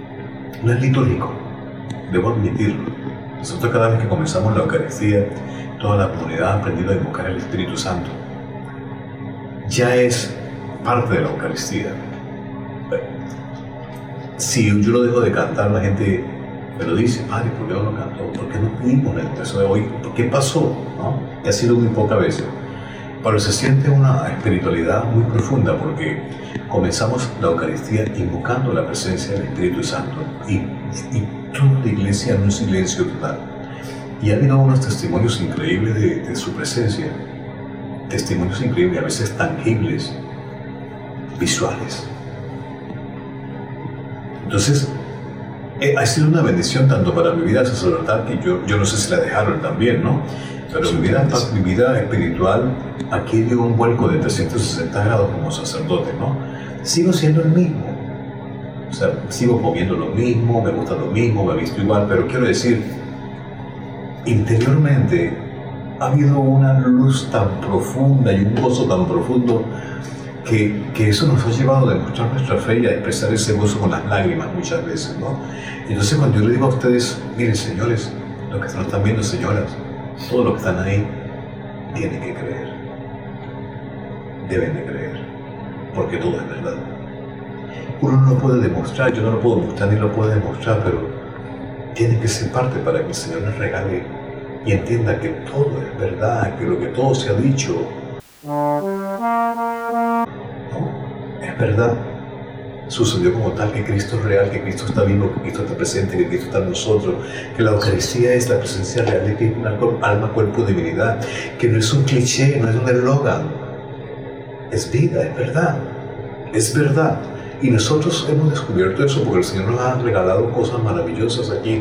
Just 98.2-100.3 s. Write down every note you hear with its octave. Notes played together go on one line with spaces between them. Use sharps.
D3
G3
A#3
A#3
A#3